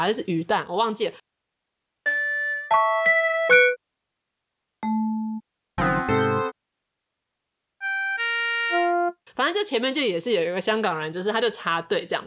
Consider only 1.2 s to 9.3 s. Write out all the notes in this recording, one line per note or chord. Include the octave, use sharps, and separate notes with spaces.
D5
E5 A5 C#6
B6
B4 C#6 F#6 D7
A3
F#1 F#2 D#3 F3 B3 C4
G#2 C3 A4 C5
G5
A#4
F4